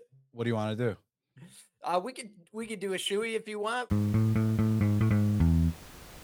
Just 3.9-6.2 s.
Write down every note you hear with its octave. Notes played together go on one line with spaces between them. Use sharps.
G#2
A2
A2
A2
G#2
A2
G#2
E2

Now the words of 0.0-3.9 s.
what do you want to do? Uh, we could we could do a shoey if you want.